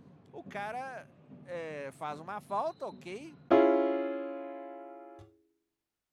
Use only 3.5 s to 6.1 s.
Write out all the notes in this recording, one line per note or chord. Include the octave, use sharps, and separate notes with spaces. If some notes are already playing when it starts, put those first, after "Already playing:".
C#4 E4 F4 G#4